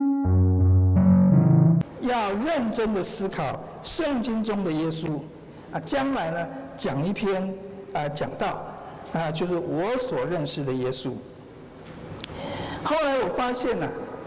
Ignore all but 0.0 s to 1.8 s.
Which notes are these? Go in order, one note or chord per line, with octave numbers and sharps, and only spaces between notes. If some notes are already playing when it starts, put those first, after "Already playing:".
Already playing: C#4
F#2
F#2
C#3 F#3
C#3 E3